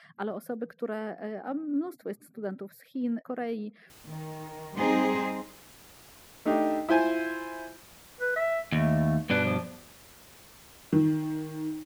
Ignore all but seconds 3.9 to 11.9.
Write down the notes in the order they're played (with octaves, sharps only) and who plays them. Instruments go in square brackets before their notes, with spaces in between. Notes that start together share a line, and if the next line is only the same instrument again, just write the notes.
[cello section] D#3
G3 C4 D#4 G#4 C5
[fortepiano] A3 D4 D#4 G4
E4 F4 C5 G#5
[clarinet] B4
E5
[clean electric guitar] D#2 [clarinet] A3
[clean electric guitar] G2 B2 D4 [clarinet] B4
[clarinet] F3
[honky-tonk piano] D#3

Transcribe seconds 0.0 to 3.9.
ale osoby, które, e, a mnóstwo jest studentów z Chin, Korei,